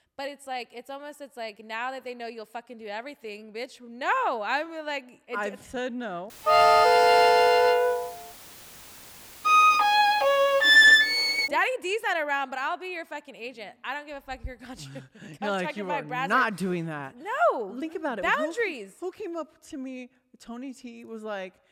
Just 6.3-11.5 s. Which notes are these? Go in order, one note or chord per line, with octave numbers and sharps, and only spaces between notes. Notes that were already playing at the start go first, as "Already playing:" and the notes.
A4 D#5 F5
B4
D#6
G#5
C#5
A6
C#7